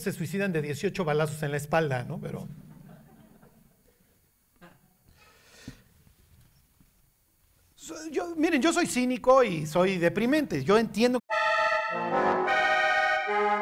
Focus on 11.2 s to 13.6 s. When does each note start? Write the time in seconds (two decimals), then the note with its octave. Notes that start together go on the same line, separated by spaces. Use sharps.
11.31 D#5 E5 A5
11.91 A#2 F3
12.10 G#2 E3 F#3 G#3 B3 C4
12.46 D#5 F#5 G5
13.28 G#3 G#4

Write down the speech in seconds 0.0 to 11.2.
se suicidan de 18 balazos en la espalda, ¿no? Pero miren, yo soy cínico y soy deprimente. Yo entiendo